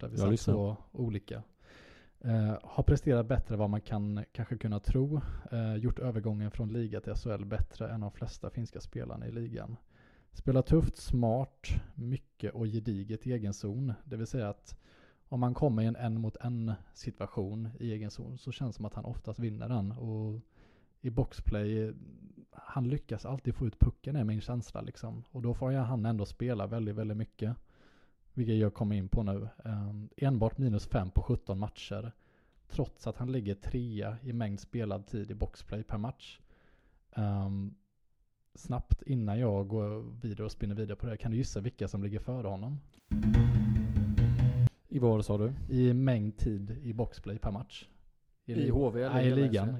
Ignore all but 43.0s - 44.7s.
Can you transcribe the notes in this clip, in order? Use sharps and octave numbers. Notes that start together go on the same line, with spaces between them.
G#2
A2
A#2
G#2
A2
G#2
A#2
B2